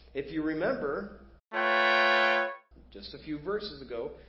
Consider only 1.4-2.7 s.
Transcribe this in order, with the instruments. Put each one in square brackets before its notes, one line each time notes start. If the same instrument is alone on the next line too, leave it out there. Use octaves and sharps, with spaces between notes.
[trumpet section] A3 F4 B4 C#5 G5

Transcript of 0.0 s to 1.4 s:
If you remember,